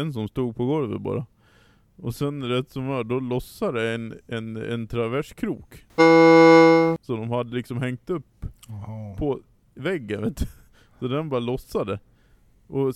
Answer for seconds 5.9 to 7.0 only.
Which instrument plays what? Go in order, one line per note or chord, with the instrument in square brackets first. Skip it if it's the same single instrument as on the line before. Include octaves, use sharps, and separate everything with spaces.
[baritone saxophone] E3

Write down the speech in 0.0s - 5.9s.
en som stod på golvet bara. Och sen rätt som var, då lossade en, en, en traverskrok.